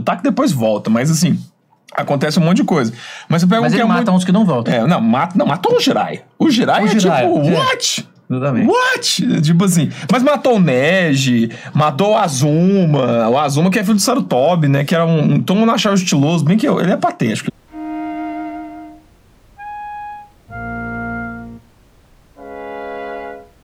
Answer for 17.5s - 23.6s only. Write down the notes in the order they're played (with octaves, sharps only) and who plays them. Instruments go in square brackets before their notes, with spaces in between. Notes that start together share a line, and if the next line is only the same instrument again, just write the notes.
[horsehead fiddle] D#4 F5
[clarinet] G#5
[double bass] A#1 A#3 [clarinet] F5
[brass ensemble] G#3 C#4 B4 F5